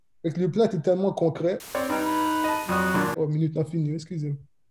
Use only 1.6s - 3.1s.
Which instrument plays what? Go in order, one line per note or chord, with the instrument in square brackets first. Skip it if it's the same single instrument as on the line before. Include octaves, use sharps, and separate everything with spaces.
[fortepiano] C4 C#5 D5
[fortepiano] G2 [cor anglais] G3 [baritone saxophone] D#4
[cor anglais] B4
[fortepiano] D#5 A5
[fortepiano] F2 D5 D#6 [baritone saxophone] F#3 [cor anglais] F#4
[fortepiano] G#1 A#2 D4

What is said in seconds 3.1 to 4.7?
Oh, minute, en fini, excusez-moi.